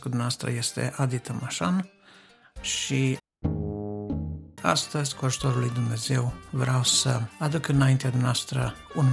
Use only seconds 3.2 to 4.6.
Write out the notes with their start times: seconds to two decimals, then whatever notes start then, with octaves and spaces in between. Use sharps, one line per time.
3.43 E2 G#2 D#3 A3 C#4
4.10 E2 D#3 A3 C#4